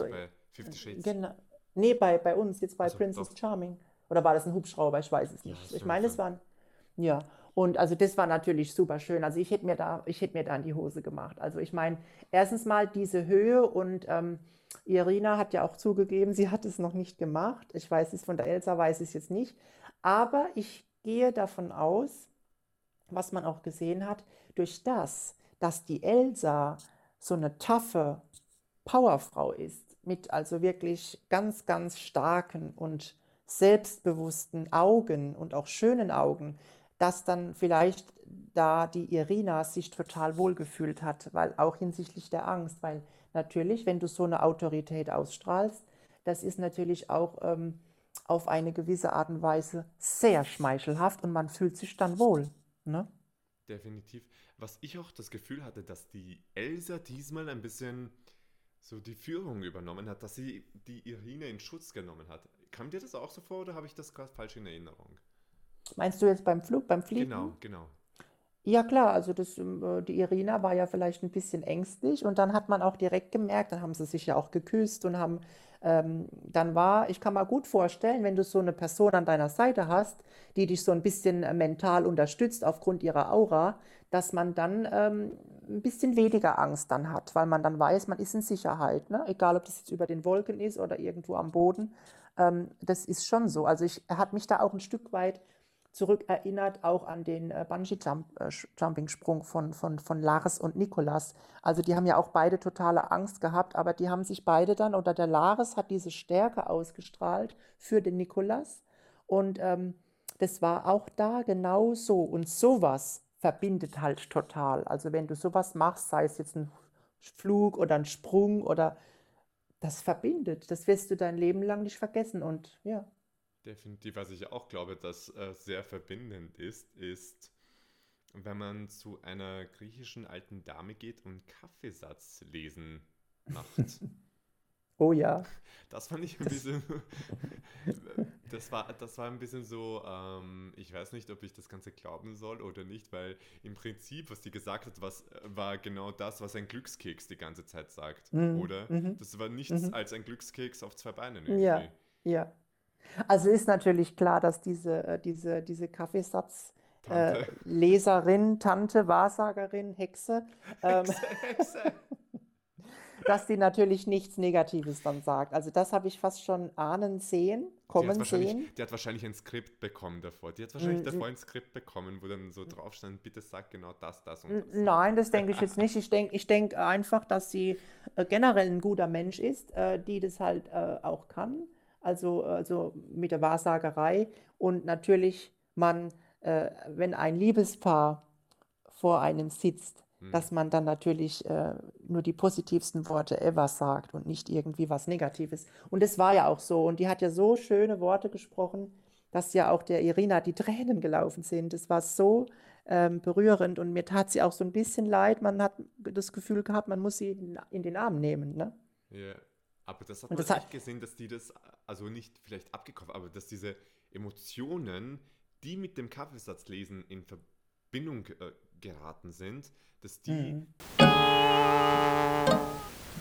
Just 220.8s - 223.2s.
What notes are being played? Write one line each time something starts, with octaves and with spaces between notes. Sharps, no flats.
D#2 D3 C#4 G#4 F#5
C5 D#5